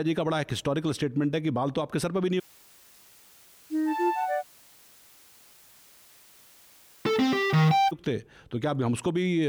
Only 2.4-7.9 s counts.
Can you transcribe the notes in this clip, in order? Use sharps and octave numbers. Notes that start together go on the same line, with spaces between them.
D#4
A5
F4
F#5
D5
A4
C4
G4
D#3
G5